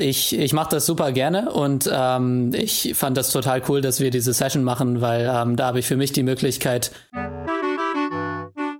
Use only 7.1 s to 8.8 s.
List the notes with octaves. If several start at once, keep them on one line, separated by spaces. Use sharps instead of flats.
E2 D3 G3 B3
E4 G4
D4 F#4
E4 G4
D4 F#4
G2 E3 D4 F#4
D4 F#4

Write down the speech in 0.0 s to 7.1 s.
ich, ich mache das super gerne und ähm, ich fand das total cool, dass wir diese Session machen, weil ähm, da habe ich für mich die Möglichkeit